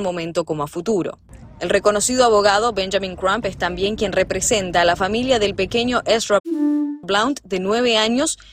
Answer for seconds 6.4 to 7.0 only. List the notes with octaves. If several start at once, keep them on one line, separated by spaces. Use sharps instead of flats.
E4
D4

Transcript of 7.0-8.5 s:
Blount de nueve años